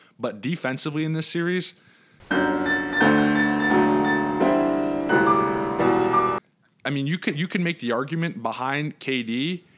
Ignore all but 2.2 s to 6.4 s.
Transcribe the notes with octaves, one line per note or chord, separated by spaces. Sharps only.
G1 F#2 D3 G6
A6
A6
D2 D3 A3 C4 G6
G6
A6
A6
E1 D2 D3 F#3 A3
A6
E2 D3 G3 C4 E4
E1 D2 C3 E3 G3 F#6
D6
E1 E2 B2 G3 B3
D6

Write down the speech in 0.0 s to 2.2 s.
but defensively in this series,